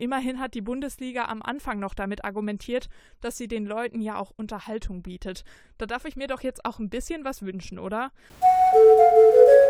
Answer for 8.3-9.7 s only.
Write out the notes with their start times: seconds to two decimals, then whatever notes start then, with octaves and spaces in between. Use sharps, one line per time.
8.43 F#5
8.74 A4
8.98 F5
9.16 A4
9.32 B4
9.47 C#5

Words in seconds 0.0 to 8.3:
Immerhin hat die Bundesliga am Anfang noch damit argumentiert, dass sie den Leuten ja auch Unterhaltung bietet. Da darf ich mir doch jetzt auch ein bisschen was wünschen, oder?